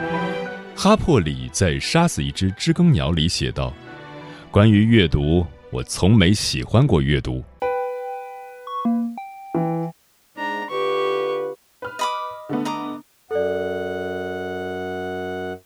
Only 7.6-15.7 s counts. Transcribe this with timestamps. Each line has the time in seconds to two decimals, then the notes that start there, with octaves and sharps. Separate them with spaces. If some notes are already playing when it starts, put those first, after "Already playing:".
7.62 B4 G5
8.67 C#6
8.85 A#3
9.18 G5
9.55 E3
10.37 G#2 D4 A#5
10.70 D3 F4 G4 B4 C#6
11.82 B4 F6
11.99 D#5 B5 D6
12.49 D3 A3 B3
12.65 D#5 A#5 D6
13.31 F#2 A4 D5 F#5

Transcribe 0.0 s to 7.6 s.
哈珀里在《杀死一只知更鸟》里写道：“关于阅读，我从没喜欢过阅读，